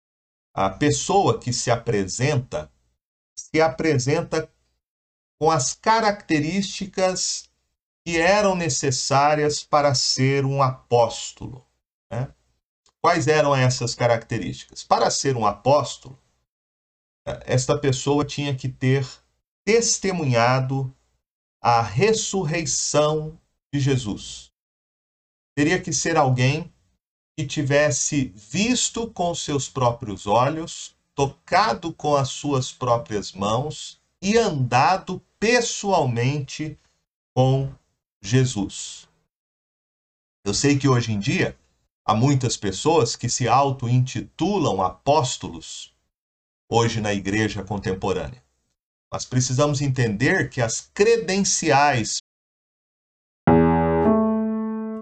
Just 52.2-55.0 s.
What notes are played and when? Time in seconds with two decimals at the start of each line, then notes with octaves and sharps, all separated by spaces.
53.47 E2
54.05 A3